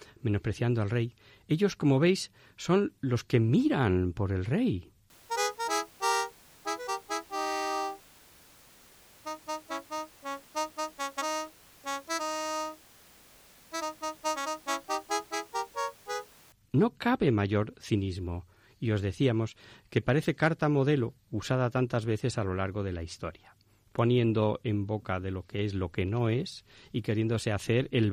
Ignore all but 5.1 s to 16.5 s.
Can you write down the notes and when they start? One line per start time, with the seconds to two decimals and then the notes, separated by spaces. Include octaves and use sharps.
5.31 A#4
5.37 G#4 B4
5.59 A#4
5.69 E4 G#4
6.02 G4 A#4
6.66 E4 G#4
6.79 B4
6.88 G4 A#4
7.10 E4 G#4
7.32 D#4 G4
9.26 D#4
9.48 D#4
9.70 C#4 E4
9.91 D#4
10.24 C#4
10.56 D#4
10.78 D#4
10.99 C#4
11.18 C#4
11.22 D#4
11.86 C#4
12.10 E4
12.19 D#4
13.73 E4
13.82 D#4
14.02 D#4
14.25 D#4
14.37 C#4
14.46 D#4
14.68 C#4 E4
14.89 D#4 G4
15.10 E4 G#4
15.32 E4 G#4
15.54 G4 A#4
15.76 A#4 C#5
16.08 G#4 B4